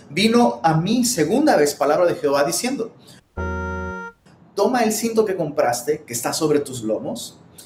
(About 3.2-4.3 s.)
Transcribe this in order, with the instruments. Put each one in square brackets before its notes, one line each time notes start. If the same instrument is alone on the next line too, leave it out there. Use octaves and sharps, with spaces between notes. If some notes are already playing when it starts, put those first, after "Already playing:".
[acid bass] E2 [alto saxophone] F#3 [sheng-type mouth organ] A#4